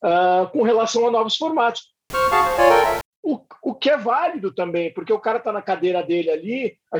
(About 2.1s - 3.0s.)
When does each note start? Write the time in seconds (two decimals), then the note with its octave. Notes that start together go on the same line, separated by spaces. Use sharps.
2.14 C5 C#6 F6
2.31 F#4 G#4 F5 A5 C#6
2.46 C5
2.58 F4 C#5 D5 G#5
2.70 A4 A#4 G5
2.85 E5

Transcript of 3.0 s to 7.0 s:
O, o que é válido também, porque o cara está na cadeira dele ali, a